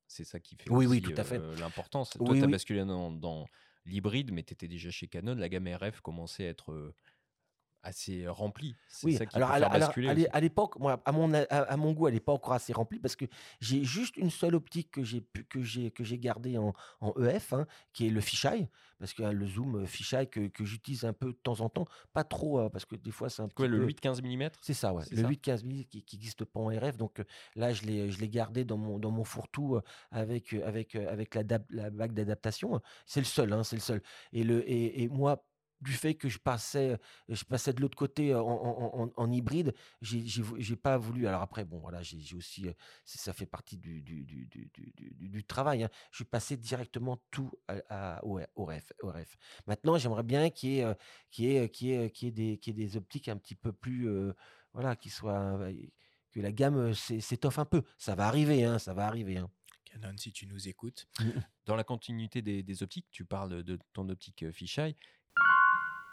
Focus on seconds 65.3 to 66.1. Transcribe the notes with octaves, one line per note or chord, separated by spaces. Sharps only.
C6 C#6 F6 F#6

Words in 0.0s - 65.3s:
C'est ça qui fait Oui, oui, tout à fait. euh, l'importance. Toi, tu as basculé dans, dans l'hybride, mais tu étais déjà chez Canon. La gamme RF commençait à être assez remplie. C'est Oui, ça qui alors, peut à, faire alors, basculer à l'époque, moi, à mon, a- à, à mon goût, elle n'est pas encore assez remplie parce que j'ai juste une seule optique que j'ai que j'ai que j'ai gardée en, en EF, hein, qui est le fisheye, parce que hein, le zoom euh, fisheye que, que j'utilise un peu de temps en temps, pas trop euh, parce que des fois c'est un Quoi, petit le peu- 8-15 mm C'est ça, ouais. Le ça 8-15 mm qui n'existe pas en RF. Donc euh, là, je l'ai je l'ai gardé dans mon, dans mon fourre-tout euh, avec, euh, avec, euh, avec la, bague d'adaptation. C'est le seul, hein, c'est le seul. Et, le, et, et moi, du fait que je passais, je passais de l'autre côté euh, en, en- en- en hybride, j'ai pas voulu. Alors après, bon, voilà, j'ai aussi, euh, ça fait partie du, travail. hein. Je suis passé directement tout à, à- au, au RF, au RF. Maintenant, j'aimerais bien qu'il y ait, euh, qu'il y ait, qu'il y ait, qu'il y ait des, qu'il y ait des optiques un petit peu plus, euh, voilà, qui soient, euh, que la gamme euh, s'é- s'étoffe un peu. Ça va arriver, hein, ça va arriver. hein. Canon, si tu nous écoutes. Dans la continuité des, des optiques, tu parles de ton optique euh, fisheye.